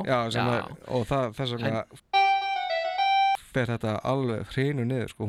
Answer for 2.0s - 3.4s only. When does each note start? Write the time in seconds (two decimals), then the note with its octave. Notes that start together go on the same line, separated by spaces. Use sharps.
2.14 G5
2.42 G5
2.56 F#5
2.70 E5
2.85 F#5
2.99 G5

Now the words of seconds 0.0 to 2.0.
já, sem Já. Að, og það, þess vegna